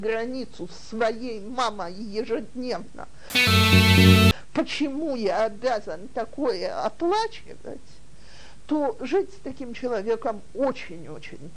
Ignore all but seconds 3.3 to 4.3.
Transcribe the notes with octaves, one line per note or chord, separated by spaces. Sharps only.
B3
F#2 A3
F#2
F#2